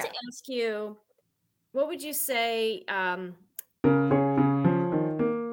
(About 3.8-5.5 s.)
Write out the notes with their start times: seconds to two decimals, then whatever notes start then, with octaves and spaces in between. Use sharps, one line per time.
3.84 C#3 A#4
4.11 C#3 G#4 C#5
4.37 C#3
4.64 F3
4.92 D#3
5.19 A#3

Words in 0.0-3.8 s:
to ask you, what would you say um,